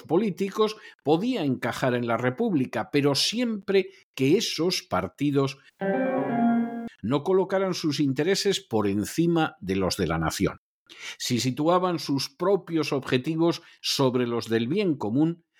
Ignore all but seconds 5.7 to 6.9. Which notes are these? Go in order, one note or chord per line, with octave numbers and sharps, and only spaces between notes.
G3
C4
F#4
C#3
A#3